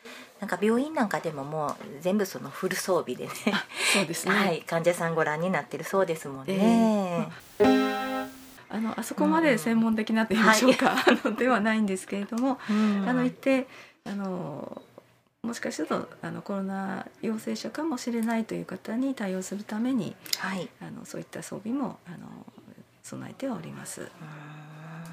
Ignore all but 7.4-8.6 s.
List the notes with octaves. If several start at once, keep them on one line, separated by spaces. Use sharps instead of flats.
G#3 C4